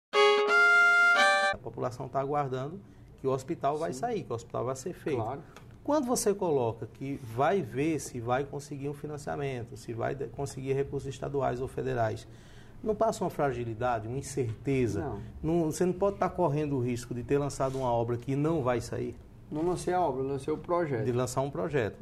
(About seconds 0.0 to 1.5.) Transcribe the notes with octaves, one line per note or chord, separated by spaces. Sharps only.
G#4 C#5
F5
D5 G5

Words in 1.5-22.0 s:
A população está aguardando que o hospital Sim. vai sair, que o hospital vai ser feito. Claro. Quando você coloca que vai ver se vai conseguir um financiamento, se vai conseguir recursos estaduais ou federais, não passa uma fragilidade, uma incerteza? Não. não você não pode estar correndo o risco de ter lançado uma obra que não vai sair? Não lancei a obra, lancei o projeto. De lançar um projeto.